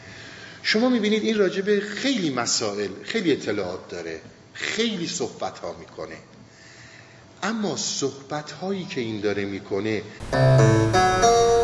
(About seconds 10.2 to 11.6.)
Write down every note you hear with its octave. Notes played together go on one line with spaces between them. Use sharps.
C2
A2
F#3
A#3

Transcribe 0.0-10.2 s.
شما می‌بینید این راجبه خیلی مسائل خیلی اطلاعات داره خیلی صحبت ها می‌کنه. اما صحبت هایی که این داره می‌کنه